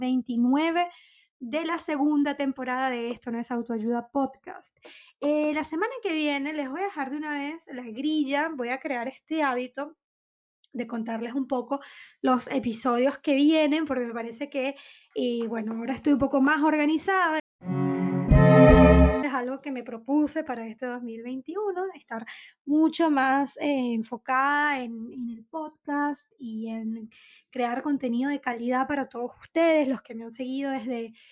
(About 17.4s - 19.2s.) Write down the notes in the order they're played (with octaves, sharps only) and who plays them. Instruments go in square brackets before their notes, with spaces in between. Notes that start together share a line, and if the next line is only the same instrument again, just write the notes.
[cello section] C#3 F#3
[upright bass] C#3 F3 [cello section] C4 A4 D#5
[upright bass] C#2 F3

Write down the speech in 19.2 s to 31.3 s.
es algo que me propuse para este 2021, estar mucho más eh, enfocada en, el podcast y en crear contenido de calidad para todos ustedes, los que me han seguido desde